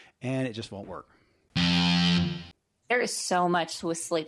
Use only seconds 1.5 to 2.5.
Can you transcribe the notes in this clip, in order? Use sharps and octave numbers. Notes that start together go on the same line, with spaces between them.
F2